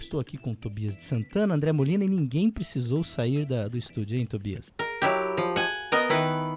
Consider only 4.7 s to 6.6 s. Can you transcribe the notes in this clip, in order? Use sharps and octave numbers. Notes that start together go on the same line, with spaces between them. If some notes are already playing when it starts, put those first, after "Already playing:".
A#4
F#3 E4 G4
F3
F#5 G#5
B3 A#4 D#5
D#3 E4 B4